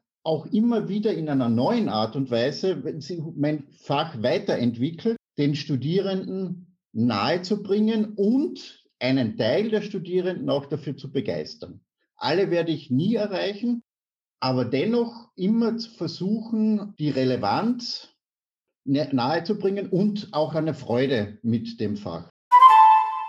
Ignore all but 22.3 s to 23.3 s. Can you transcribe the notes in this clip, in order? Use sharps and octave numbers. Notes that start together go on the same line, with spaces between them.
B5
C6
A5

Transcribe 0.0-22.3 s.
auch immer wieder in einer neuen Art und Weise, wenn sie mein Fach weiterentwickelt, den Studierenden nahezubringen und einen Teil der Studierenden auch dafür zu begeistern. Alle werde ich nie erreichen, aber dennoch immer zu versuchen, die Relevanz nahezubringen und auch eine Freude mit dem Fach.